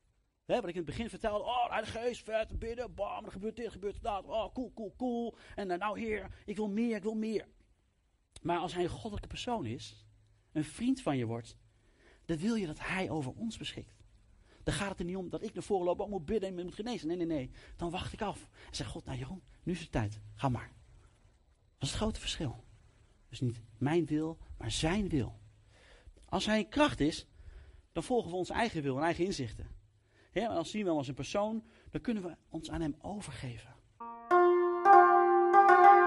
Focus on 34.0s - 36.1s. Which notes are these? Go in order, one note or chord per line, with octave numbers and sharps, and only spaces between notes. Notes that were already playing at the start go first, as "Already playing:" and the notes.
Already playing: A#3
F4
G4
F4
G4
F4
G4